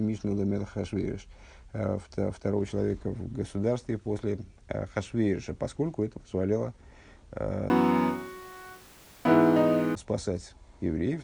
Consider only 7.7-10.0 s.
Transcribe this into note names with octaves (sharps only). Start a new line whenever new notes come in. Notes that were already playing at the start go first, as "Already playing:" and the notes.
Already playing: F#2 E3 B3 F#4
G#2 E3 B3 E4
D#4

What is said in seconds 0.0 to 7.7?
Мишны Ламеда Хашвейриш, э, второго человека в государстве после э, Хашвейриша, поскольку это позволяло э,